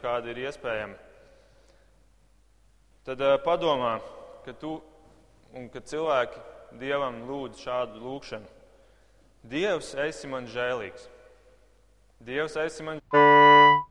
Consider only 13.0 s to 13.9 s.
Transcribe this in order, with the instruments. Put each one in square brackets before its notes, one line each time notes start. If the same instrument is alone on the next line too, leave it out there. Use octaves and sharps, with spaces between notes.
[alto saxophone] D3 [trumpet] B5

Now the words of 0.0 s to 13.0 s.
kāda ir iespējama, tad padomā, ka tu un ka cilvēki Dievam lūdz šādu lūgšanu. Dievs, esi man žēlīgs. Dievs, esi man